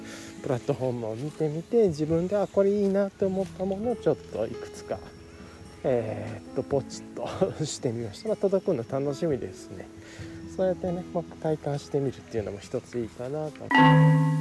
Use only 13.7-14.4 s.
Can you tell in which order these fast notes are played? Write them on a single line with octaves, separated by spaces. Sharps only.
C#4 C4 D#3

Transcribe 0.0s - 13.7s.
プラットフォームを見てみて自分であこれいいなって思ったものをちょっといくつか、えー、とポチッとしてみました、まあ、届くの楽しみですね。そうやってね、まあ、体感してみるっていうのも一ついいかなと。